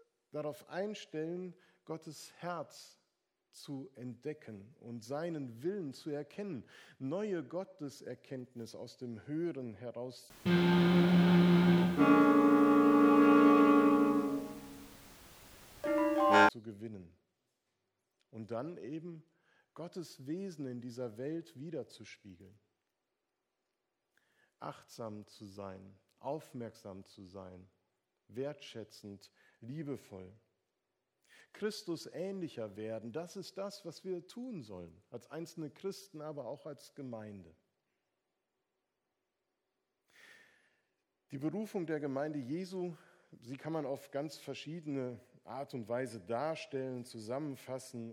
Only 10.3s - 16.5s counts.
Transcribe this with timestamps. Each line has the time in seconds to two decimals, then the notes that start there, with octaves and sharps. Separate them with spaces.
10.46 D#2 F3
11.98 D3 G#3 A#3 C#4
15.84 D#4 E4 D5
15.98 B5
16.16 D5 G5 C6
16.32 G#2 A5 F6 G6